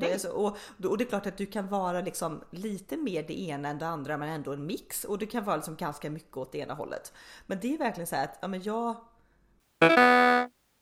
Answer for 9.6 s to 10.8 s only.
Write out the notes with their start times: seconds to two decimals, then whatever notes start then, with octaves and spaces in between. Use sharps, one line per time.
9.82 E3
9.89 E4
9.97 B3